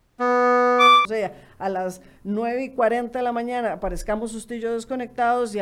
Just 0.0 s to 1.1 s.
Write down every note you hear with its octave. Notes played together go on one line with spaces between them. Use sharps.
B3
D6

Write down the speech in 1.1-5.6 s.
sé, a las 9 y 40 de la mañana aparezcamos usted y yo desconectados y